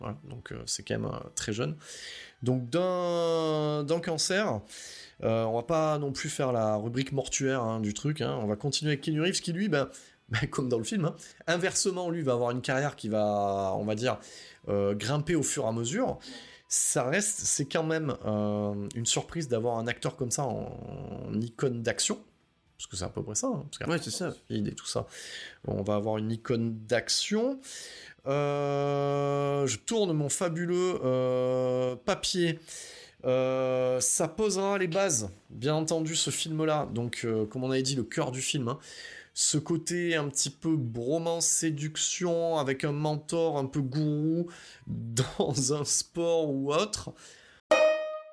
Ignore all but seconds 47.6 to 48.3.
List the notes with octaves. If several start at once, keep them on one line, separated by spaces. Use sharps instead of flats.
D#5